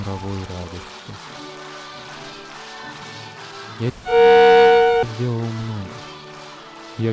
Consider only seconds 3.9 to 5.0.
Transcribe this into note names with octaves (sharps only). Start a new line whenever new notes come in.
A#4 F#5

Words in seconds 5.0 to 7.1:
сделал много. Я